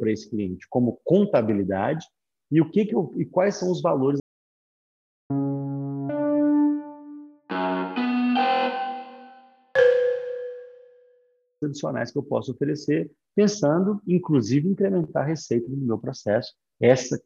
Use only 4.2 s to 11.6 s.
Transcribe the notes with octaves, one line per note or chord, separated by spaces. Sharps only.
C#3
D4
F#2
B3
B3 G5
B4 C5